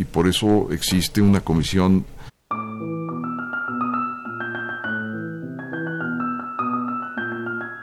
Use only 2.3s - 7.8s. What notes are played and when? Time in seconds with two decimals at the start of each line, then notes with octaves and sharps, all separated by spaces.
2.51 A2 D6
2.80 E3
3.09 B2 D6
3.24 E6
3.39 F6
3.53 F6
3.68 B2 E6
3.81 D#6
3.94 E6
4.25 A#2 F6
4.40 G6
4.55 G6
4.69 G6
4.84 A2 F#6
5.13 E3
5.42 C3
5.59 G#6
5.72 E3 G6
5.87 F#6
6.01 B2 F6
6.20 E6
6.39 E6
6.59 B2 D#6
6.73 D#6
6.88 E6
7.02 F#6
7.17 A#2 G6
7.32 G6
7.46 F6
7.61 G#6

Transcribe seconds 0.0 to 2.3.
Y por eso existe una Comisión